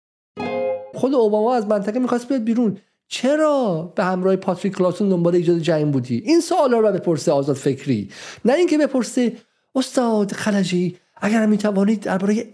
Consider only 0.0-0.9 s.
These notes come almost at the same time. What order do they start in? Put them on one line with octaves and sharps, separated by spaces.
G#4 G#5 F5 C5